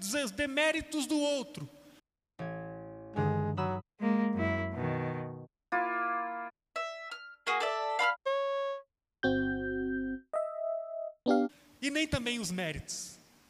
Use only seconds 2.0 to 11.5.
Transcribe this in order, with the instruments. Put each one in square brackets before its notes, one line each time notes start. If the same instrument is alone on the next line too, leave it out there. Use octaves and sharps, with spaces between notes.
[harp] A1 G#6
[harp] G2 D3 D#3 [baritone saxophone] G#3
[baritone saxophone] F#3 [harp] B5 D#6 E6
[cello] G#3 A#3
F#2 E4
B2 D#3
[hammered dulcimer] A#3 E4 F4
[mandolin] E5
F6
A#3 F#4 G#4
A4 D5 E5
F5 B5 E6 F6
[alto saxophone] C#5
[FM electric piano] G1 C4 F#4 G6
D#5 E5
B3 D4 G4 F5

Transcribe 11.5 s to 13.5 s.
e nem também os méritos.